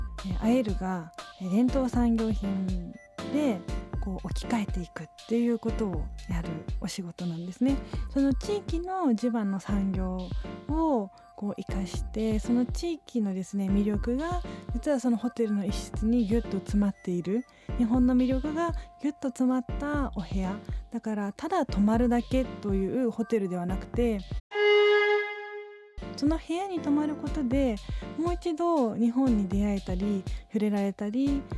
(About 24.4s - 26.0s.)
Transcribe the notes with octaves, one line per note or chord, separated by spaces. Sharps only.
G#4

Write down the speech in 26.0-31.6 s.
その部屋に泊まることでもう一度日本に出会えたり触れられたり